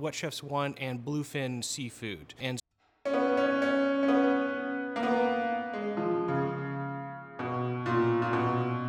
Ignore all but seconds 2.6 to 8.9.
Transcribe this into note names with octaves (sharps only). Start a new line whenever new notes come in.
C#4
B3
C#4
C#4
C#4
B3
A#3
B3
G#3
F3
C#3
B2
A#2
A#2
B2